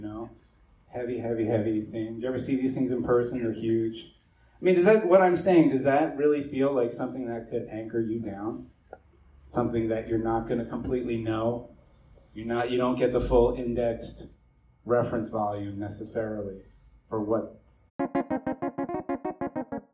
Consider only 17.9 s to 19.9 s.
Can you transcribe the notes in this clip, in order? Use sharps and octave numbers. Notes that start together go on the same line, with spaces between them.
C#4 F4
C#4 F4
C4 D#4
C4 D#4
C#4 F4
C#4 F4
F4
D#4 F#4
C#4 F4
D#4 F#4
C#4 F4
C4 D#4
A#3 C#4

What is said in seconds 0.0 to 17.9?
know, heavy, heavy, heavy thing. Do you ever see these things in person? They're huge. I mean, does that what I'm saying? Does that really feel like something that could anchor you down? Something that you're not going to completely know. You're not. You don't get the full indexed reference volume necessarily for what's